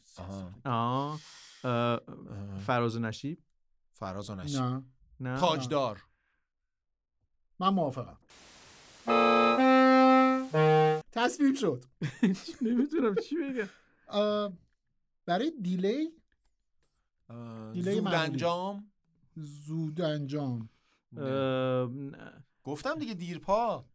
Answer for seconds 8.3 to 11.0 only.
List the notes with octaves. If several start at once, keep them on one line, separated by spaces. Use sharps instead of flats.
F2 A#2 A#3 A4 D#6 E6
C4
D#3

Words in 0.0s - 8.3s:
آها. آه. اه، فراز و نشیب؟ فراز و نشیب. نه نه. تاجدار. من موافقم.